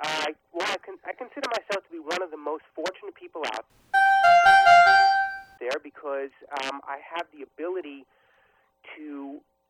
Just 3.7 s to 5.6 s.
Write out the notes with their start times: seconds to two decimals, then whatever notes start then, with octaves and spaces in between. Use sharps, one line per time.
3.94 G5
4.24 F5
4.46 G5
4.66 F5
4.86 G5